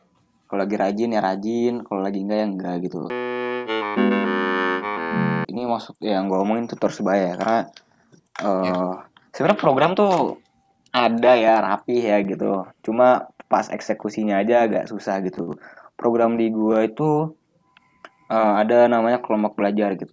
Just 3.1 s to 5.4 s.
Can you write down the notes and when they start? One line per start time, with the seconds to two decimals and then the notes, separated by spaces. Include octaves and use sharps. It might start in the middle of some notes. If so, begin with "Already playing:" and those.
Already playing: B2
3.67 A2
3.82 G#2
3.96 G2 G#3 B3 D4 F#4 B4
4.10 G2
4.25 F#2
4.83 G#2
4.97 E2
5.11 C#3 F#3 A3